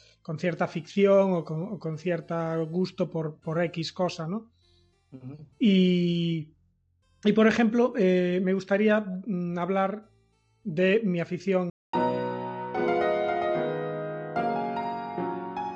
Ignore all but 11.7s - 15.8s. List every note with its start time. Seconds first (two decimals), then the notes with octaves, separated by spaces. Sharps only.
11.93 B2 F#3 B3 D#4 A#5
12.74 F3 G#3 B3 F#5
12.88 F5
13.01 D#5
13.28 F5
13.42 D#5
13.55 D#3 G#3 B3
14.36 C#3 F#3 A#3 F5
14.56 G#5
14.76 A#5
15.17 A#2 F#3 C#4
15.57 G#5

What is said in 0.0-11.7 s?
con cierta ficción o con, o con cierto gusto por, por X cosa, ¿no? Y, y por ejemplo, eh, me gustaría mm, hablar de mi afición,